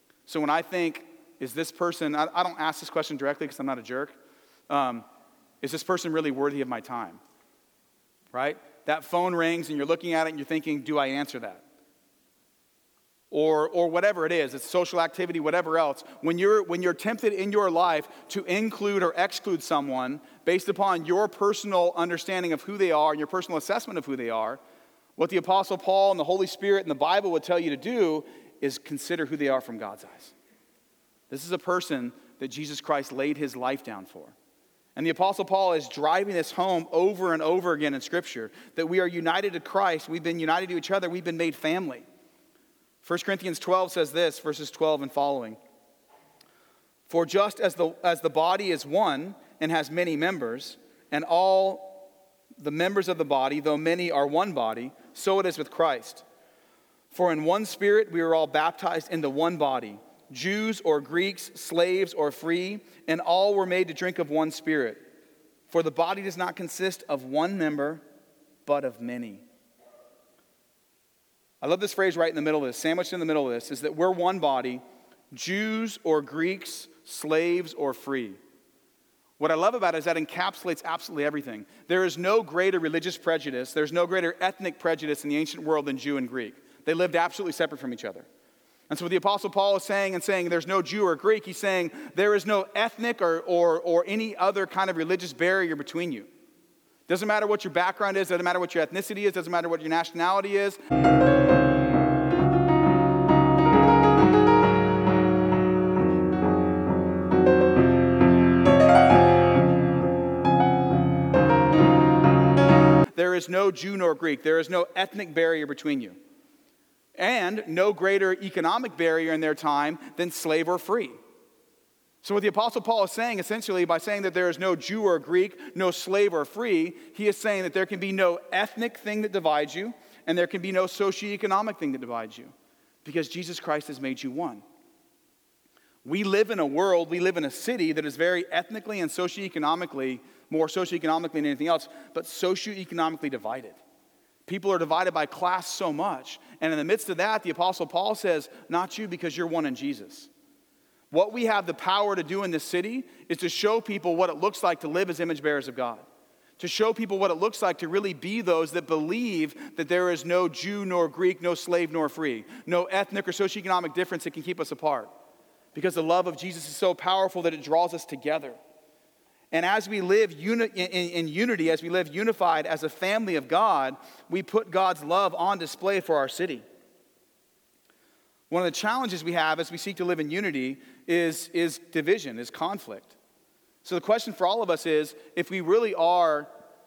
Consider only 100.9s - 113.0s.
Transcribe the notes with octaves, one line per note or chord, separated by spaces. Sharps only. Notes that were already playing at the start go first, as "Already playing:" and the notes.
Already playing: C#2 C3 D#3 F5
C#2 C3 D#3 F5
C5
C#5
C#2 C3 D#3 C5
C#2 C3 D#3
F4
C#2 C#3 F#3 F#4
F4
D#4
C#2 C#3 F#3 F4
C#2 C#3 F#3 D#4
D#4
A#4
C#2 C#3 F#3 G#4
G#4
A#4
G#4
G#2 F#3 F#4
G#4
A#4
G#2 F#3 A#4
G#2 F#3
G#2 F#3
F2 D#3 F#3
F#4
F2 D#3 F#3 G#4
F2 D#3 F#3
F2 D#3 F#3 F#4
C5
C5
F2 C3 F3
F2 C3 F3
F2 C3 F3 C#5
D#5
F5
F#5
F2 C3 F3 G#5
F2 C#3 F3
F2 C#3 F3
F2 C#3 F3 G#5
F#5
F2 C#3 F3
D#2 C#3 F#3 C5
A#4
D#4
D#2 C#3 F#3 F4
D#2 C#3 F#3
C#4
D#2 C#3 F#3 D#4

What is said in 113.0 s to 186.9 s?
There is no Jew nor Greek. There is no ethnic barrier between you. And no greater economic barrier in their time than slave or free. So, what the Apostle Paul is saying essentially by saying that there is no Jew or Greek, no slave or free, he is saying that there can be no ethnic thing that divides you, and there can be no socioeconomic thing that divides you, because Jesus Christ has made you one. We live in a world, we live in a city that is very ethnically and socioeconomically, more socioeconomically than anything else, but socioeconomically divided. People are divided by class so much. And in the midst of that, the Apostle Paul says, Not you, because you're one in Jesus. What we have the power to do in this city is to show people what it looks like to live as image bearers of God. To show people what it looks like to really be those that believe that there is no Jew nor Greek, no slave nor free, no ethnic or socioeconomic difference that can keep us apart because the love of Jesus is so powerful that it draws us together. And as we live uni- in, in, unity, as we live unified as a family of God, we put God's love on display for our city. One of the challenges we have as we seek to live in unity is, is division, is conflict. So the question for all of us is if we really are